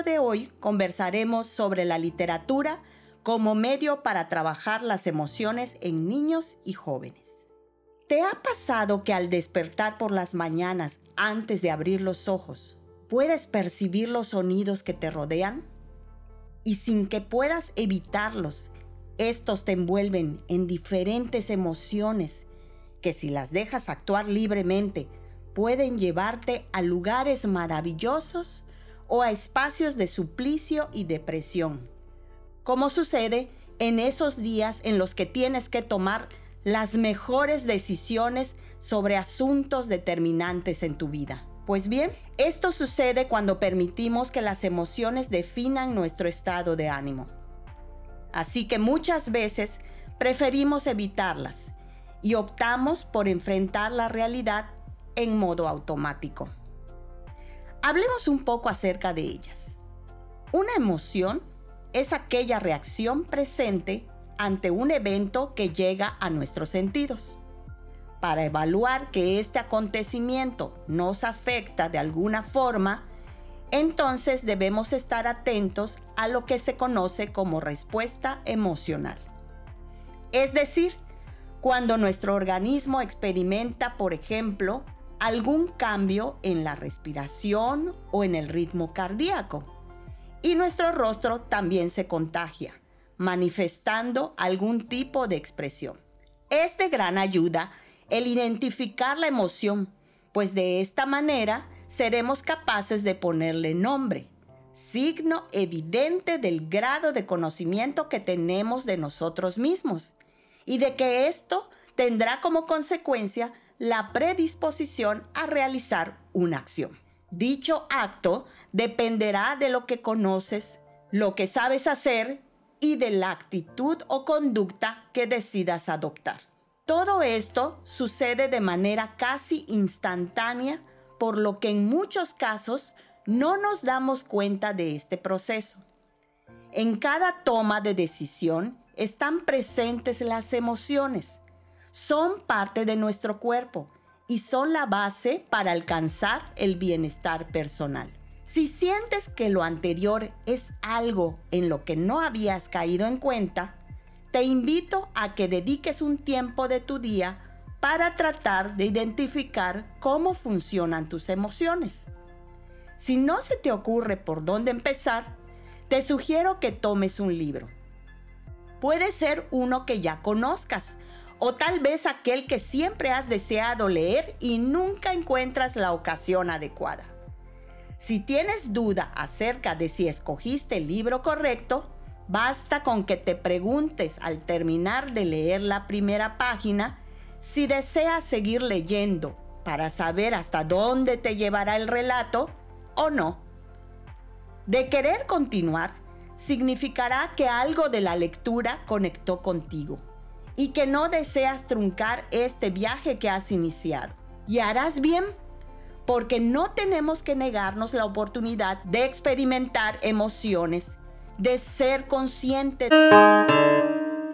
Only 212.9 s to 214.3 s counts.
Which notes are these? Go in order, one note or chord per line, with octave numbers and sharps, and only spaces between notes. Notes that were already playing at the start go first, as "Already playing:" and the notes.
Already playing: D#4
G#3
D3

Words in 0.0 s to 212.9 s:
de hoy conversaremos sobre la literatura como medio para trabajar las emociones en niños y jóvenes. ¿Te ha pasado que al despertar por las mañanas antes de abrir los ojos, puedes percibir los sonidos que te rodean? Y sin que puedas evitarlos, estos te envuelven en diferentes emociones que si las dejas actuar libremente, pueden llevarte a lugares maravillosos o a espacios de suplicio y depresión como sucede en esos días en los que tienes que tomar las mejores decisiones sobre asuntos determinantes en tu vida. Pues bien, esto sucede cuando permitimos que las emociones definan nuestro estado de ánimo. Así que muchas veces preferimos evitarlas y optamos por enfrentar la realidad en modo automático. Hablemos un poco acerca de ellas. Una emoción es aquella reacción presente ante un evento que llega a nuestros sentidos. Para evaluar que este acontecimiento nos afecta de alguna forma, entonces debemos estar atentos a lo que se conoce como respuesta emocional. Es decir, cuando nuestro organismo experimenta, por ejemplo, algún cambio en la respiración o en el ritmo cardíaco y nuestro rostro también se contagia, manifestando algún tipo de expresión. Es de gran ayuda el identificar la emoción, pues de esta manera seremos capaces de ponerle nombre, signo evidente del grado de conocimiento que tenemos de nosotros mismos y de que esto tendrá como consecuencia la predisposición a realizar una acción. Dicho acto dependerá de lo que conoces, lo que sabes hacer y de la actitud o conducta que decidas adoptar. Todo esto sucede de manera casi instantánea, por lo que en muchos casos no nos damos cuenta de este proceso. En cada toma de decisión están presentes las emociones. Son parte de nuestro cuerpo y son la base para alcanzar el bienestar personal. Si sientes que lo anterior es algo en lo que no habías caído en cuenta, te invito a que dediques un tiempo de tu día para tratar de identificar cómo funcionan tus emociones. Si no se te ocurre por dónde empezar, te sugiero que tomes un libro. Puede ser uno que ya conozcas o tal vez aquel que siempre has deseado leer y nunca encuentras la ocasión adecuada. Si tienes duda acerca de si escogiste el libro correcto, basta con que te preguntes al terminar de leer la primera página si deseas seguir leyendo para saber hasta dónde te llevará el relato o no. De querer continuar, significará que algo de la lectura conectó contigo y que no deseas truncar este viaje que has iniciado. Y harás bien, porque no tenemos que negarnos la oportunidad de experimentar emociones, de ser consciente